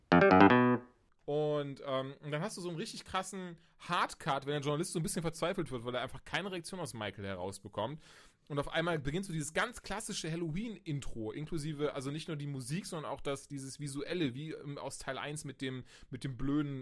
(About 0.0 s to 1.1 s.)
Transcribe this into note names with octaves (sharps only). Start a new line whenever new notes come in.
F2
G3
F#2
G2
B2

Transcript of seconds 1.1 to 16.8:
Und, ähm, dann hast du so einen richtig krassen Hardcut, wenn der Journalist so ein bisschen verzweifelt wird, weil er einfach keine Reaktion aus Michael herausbekommt. Und auf einmal beginnt so dieses ganz klassische Halloween-Intro, inklusive, also nicht nur die Musik, sondern auch das, dieses Visuelle, wie ähm, aus Teil 1 mit dem, mit dem blöden